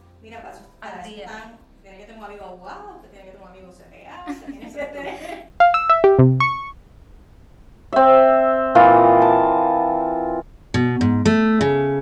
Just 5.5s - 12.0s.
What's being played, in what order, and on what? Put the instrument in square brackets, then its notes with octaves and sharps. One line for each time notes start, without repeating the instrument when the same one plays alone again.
[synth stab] F5
E6
E5
G4
C3
C#6
[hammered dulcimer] C4 E5
A#2 E3 F4 D#5
A5
[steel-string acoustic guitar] B2
G#2
A3
C#3